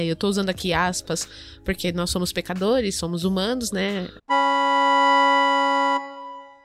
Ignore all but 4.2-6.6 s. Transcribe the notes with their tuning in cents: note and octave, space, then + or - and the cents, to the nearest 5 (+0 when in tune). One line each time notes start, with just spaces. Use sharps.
C#4 +0 B5 +0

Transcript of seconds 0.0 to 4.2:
Eu tô usando aqui aspas, porque nós somos pecadores, somos humanos, né?